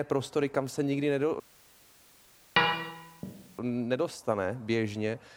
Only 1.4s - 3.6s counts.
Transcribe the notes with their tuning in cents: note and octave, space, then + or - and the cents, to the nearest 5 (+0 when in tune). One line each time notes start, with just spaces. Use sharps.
E3 +0 A#4 +45 A#5 +0